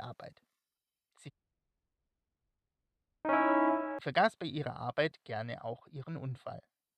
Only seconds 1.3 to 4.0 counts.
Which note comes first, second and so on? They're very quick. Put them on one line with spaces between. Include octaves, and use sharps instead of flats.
D#4 C#4 E4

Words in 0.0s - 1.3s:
Arbeit. Sie